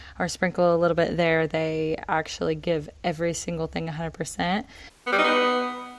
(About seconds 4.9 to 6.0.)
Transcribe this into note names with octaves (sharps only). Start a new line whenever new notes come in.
B3
G3
D#4
B3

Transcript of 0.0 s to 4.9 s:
or sprinkle a little bit there they actually give every single thing 100%